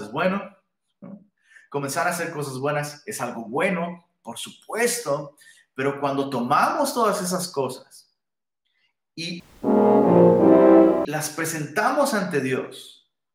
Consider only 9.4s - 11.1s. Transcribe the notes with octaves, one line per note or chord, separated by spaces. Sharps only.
B2 G#3 A#3 C#4
G2 A#2 C#3 F3
F#2 G3 C4 E4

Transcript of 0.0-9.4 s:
es bueno. Comenzar a hacer cosas buenas es algo bueno, por supuesto. Pero cuando tomamos todas esas cosas y